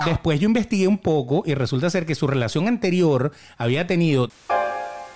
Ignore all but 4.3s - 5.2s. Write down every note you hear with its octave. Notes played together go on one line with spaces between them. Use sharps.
C5 D5 F5 G5 G#5 D6